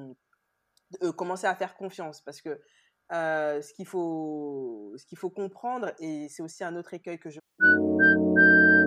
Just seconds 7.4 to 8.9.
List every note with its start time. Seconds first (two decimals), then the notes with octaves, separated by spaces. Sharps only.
7.61 F#2 F#3 A3 D#4 F#6
8.00 G6
8.36 G6